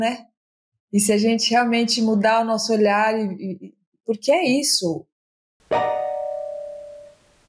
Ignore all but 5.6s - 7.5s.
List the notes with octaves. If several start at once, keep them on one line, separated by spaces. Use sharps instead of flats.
D5 D#5 F#5 A#5